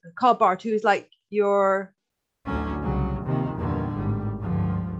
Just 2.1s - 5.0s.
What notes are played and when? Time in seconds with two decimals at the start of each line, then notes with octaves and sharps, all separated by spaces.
2.46 A1 D2 D3 F#3 C#4
2.82 C2 C#3 F#3 G3
3.24 D#2 C3 D#3 F3
3.56 E2 G2 A#2 D3 D#3
3.96 G#1 A2 G3
4.39 C#2 G2 D3 F3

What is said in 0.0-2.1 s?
Karl Barth, who is like your